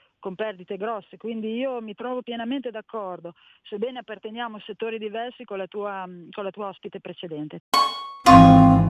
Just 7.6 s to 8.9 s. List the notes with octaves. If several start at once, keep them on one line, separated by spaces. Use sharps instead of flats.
C#6
G#1 E3 C4 F4 C#6 D#6